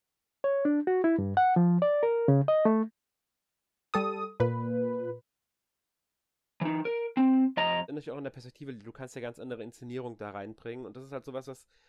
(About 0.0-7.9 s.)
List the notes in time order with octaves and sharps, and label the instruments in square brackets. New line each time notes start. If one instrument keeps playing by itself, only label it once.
[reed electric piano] C#5
D4
F#4
E4
G2
F#5
F3
D5
A#4
C#3
D#5
A3
[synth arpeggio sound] G3 A4 D#6
A#2 B4
[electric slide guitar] E3 D#4
A#4
C4
F2 D#5 A#5